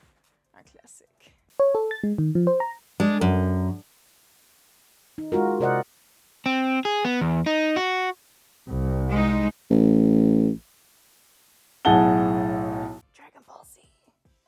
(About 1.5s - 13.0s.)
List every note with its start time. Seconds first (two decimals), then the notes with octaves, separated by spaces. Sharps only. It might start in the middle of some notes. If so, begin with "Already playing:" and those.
1.60 C#5
1.75 A4
1.91 A6
2.04 G#3
2.18 D#3
2.35 F3
2.47 C5
2.60 A#5
3.00 G#3 D4
3.21 F#2
5.18 D#4
5.32 G#3 F4 F#4 A#4
5.60 C3 A#4 C5 D5 D#5 F#5
6.46 C4
6.85 G#4
7.05 B3
7.21 E2
7.46 D#4
7.76 F#4
8.68 C2
9.11 G#3 D#4
9.70 A1
11.85 B1 A2 G#4 F#5 A5 G7